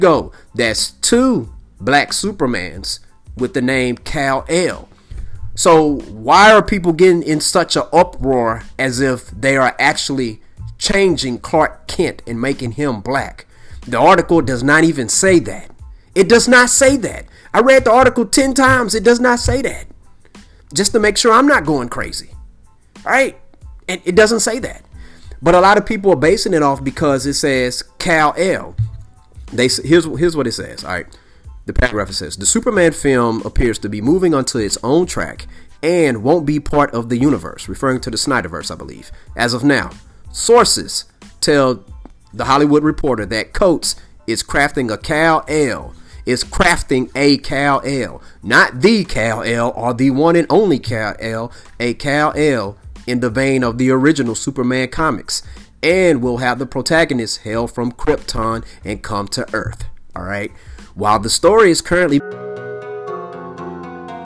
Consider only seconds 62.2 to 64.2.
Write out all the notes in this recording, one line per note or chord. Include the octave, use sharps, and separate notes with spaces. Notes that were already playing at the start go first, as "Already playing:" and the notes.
Already playing: F#3 G#4
B2
B2
B3
F3 F#4
F2
F2 F4
B3
A#3